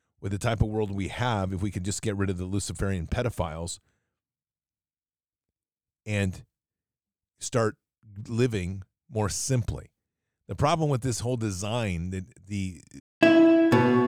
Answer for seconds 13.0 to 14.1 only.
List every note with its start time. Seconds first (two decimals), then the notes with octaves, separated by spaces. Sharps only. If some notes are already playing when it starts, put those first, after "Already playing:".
13.23 E4
13.72 B2